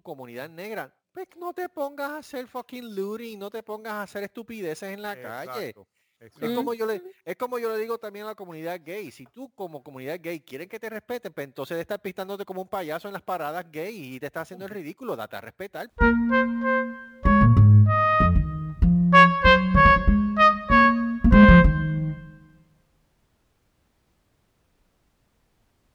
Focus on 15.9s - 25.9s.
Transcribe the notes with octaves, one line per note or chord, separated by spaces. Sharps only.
A#3 A#4
C5
C5
G#3 C#5
A#2
G#2
D#5
F2
D#3
F3
C#5
F#3 C5
D#3 C#5
F3
F#3
G#3
D#5
A#3 C#5
A#3
G#3 C5
F3
D#3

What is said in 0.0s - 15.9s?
comunidad negra, pues no te pongas a hacer fucking looting, no te pongas a hacer estupideces en la calle. Exacto, Es como yo le, es como yo le digo también a la comunidad gay. Si tú como comunidad gay quieren que te respeten, pues entonces de estar pistándote como un payaso en las paradas gay y te está haciendo el ridículo, date a respetar.